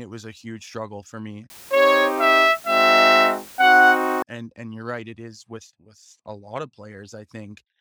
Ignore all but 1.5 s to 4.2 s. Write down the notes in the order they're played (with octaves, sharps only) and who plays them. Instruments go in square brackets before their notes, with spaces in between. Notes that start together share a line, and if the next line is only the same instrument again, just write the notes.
[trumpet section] C4 D#4 G4 C#5
E5
G#3 C4 D#4 F#4 E5
C4 D#4 F#4 F#5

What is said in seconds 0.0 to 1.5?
it was a huge struggle for me.